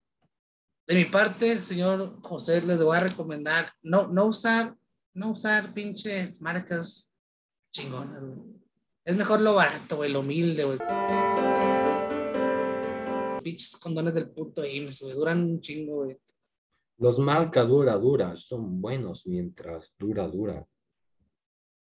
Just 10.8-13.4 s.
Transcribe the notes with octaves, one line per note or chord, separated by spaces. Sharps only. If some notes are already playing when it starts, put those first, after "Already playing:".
Already playing: F4 A4
G3
G3
A3
G3 C4
A3
G3 C4
A3 D4
A3 D4
G3 C4
A3
A3
G3 C4